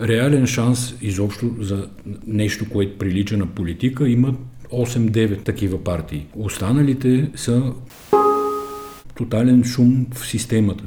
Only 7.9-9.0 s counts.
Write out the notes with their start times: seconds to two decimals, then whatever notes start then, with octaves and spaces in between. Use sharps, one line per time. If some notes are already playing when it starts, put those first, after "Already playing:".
8.13 G#4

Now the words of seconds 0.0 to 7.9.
Реален шанс изобщо за нещо, което прилича на политика, има 8-9 такива партии. Останалите са